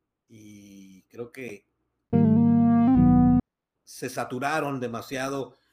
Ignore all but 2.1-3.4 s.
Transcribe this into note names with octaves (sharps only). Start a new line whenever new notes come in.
G#2 D#3 G3 A#3
A3
A#3
C4
A1 G2 D#3 F#3 B3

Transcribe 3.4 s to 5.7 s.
se saturaron demasiado